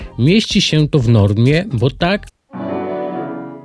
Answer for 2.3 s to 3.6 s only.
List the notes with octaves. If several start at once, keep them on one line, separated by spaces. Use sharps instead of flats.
G2 B2 C#4 E4 B4 D5
D3 F#3
B3 E4 B4 D5
F#3
C#3 E3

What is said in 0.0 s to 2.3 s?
mieści się to w normie, bo tak